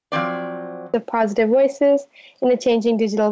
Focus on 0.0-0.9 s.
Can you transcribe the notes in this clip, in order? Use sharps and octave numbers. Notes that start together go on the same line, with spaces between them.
F3 F#3 C4 D5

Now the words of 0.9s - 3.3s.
of positive voices in a changing digital